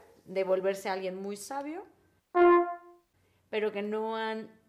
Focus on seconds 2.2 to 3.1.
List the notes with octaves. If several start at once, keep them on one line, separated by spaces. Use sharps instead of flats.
F4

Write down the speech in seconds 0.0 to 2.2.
de volverse alguien muy sabio,